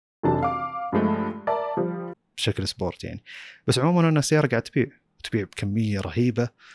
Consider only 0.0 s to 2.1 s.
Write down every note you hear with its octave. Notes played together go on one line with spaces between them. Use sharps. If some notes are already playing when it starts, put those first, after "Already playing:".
F1 E3 F#3 D4 G4 A5
F5 D6
G2 F3 G#3 A3
A#4 D5 E5 A5
F3 G3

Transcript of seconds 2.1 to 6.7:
بشكل sport يعني. بس عموما ان السياره قاعد تبيع تبيع بكمية رهيبة